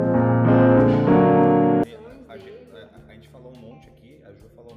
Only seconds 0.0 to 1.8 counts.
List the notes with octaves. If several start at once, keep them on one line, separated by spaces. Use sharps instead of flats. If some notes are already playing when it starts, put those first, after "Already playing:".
Already playing: A#2 F3 G#3 C4
A#2
F3 G#3 C4
D3
F#3 A#3 D4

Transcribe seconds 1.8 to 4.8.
gente, a, dele. gente- a- a gente falou um monte aqui, a Ju falou um